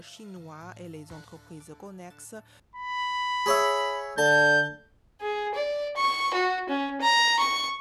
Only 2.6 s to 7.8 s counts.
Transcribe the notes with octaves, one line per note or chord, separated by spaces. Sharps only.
B5
G#4 C#5 E5
D3 A5 G6
G#4
D5
C#6
F#4
C#4
A#5
C#6